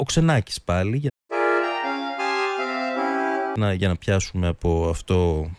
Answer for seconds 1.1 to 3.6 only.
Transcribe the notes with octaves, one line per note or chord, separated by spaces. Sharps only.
F4 G#4 A#4 D5 E5
G5 A#5
C#4 F5
G4 G#5 A5 C6 D#6 F6
C4 E5 F5
C#4 E4 G4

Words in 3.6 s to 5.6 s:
να, για να πιάσουμε από αυτό